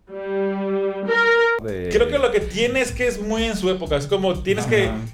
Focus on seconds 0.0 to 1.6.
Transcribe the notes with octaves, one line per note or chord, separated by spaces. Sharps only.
G3
A#4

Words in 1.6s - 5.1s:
De... Creo que lo que tiene es que es muy en su época. Es como tienes que, Ajá.